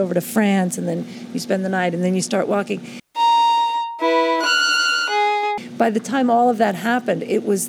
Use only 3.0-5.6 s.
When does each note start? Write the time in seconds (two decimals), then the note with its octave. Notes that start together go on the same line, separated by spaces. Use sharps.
3.17 A#5
4.00 E4 B4
4.43 F6 F#6
5.10 G#4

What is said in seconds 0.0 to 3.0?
over to France, and then you spend the night, and then you start walking.